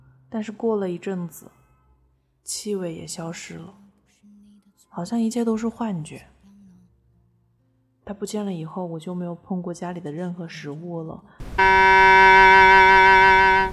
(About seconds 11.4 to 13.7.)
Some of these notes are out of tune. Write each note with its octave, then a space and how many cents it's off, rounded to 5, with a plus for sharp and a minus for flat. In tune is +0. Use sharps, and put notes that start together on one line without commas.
G3 -45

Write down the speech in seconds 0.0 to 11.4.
但是过了一阵子，气味也消失了，好像一切都是幻觉。他不见了以后，我就没有碰过家里的任何食物了。